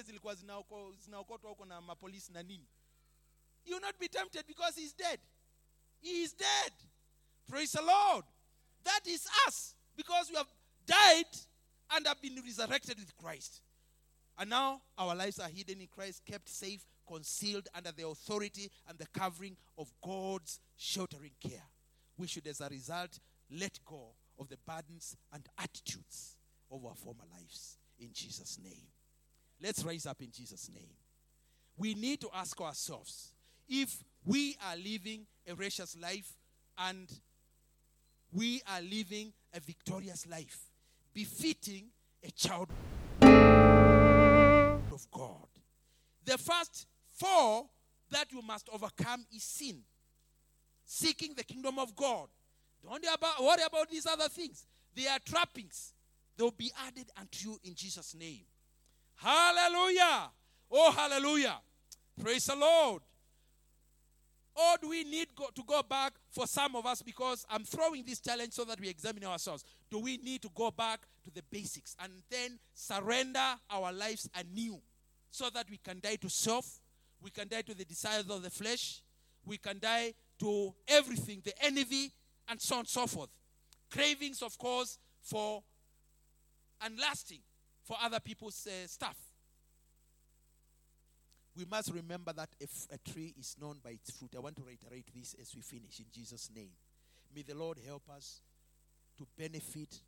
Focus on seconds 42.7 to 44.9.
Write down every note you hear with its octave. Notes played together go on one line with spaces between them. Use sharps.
G#1 A3 C4 D4 G#4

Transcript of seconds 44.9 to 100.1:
of God. The first four that you must overcome is sin. Seeking the kingdom of God. Don't worry about, these other things. They are trappings. They will be added unto you in Jesus' name. Hallelujah. Oh, hallelujah. Praise the Lord. Or do we need go, to go back for some of us because I'm throwing this challenge so that we examine ourselves? Do we need to go back to the basics and then surrender our lives anew so that we can die to self, we can die to the desires of the flesh, we can die to everything, the envy, and so on and so forth. Cravings, of course, for and lasting for other people's uh, stuff. We must remember that if a tree is known by its fruit, I want to reiterate this as we finish in Jesus' name. May the Lord help us to benefit